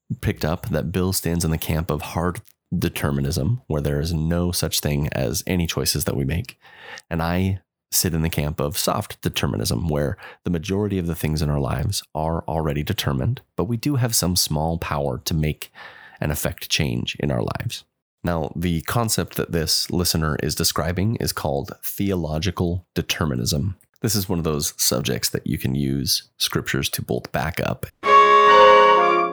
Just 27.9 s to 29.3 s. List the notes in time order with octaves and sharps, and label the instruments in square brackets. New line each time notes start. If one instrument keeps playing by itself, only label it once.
[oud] B2 A3 F4 [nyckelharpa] G#3 C#5 [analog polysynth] C#6
[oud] D3 F3 C4 [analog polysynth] A#5 F#6
[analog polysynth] F4 D6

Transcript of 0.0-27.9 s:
picked up that Bill stands in the camp of hard determinism, where there is no such thing as any choices that we make. And I sit in the camp of soft determinism, where the majority of the things in our lives are already determined, but we do have some small power to make and affect change in our lives. Now, the concept that this listener is describing is called theological determinism. This is one of those subjects that you can use scriptures to both back up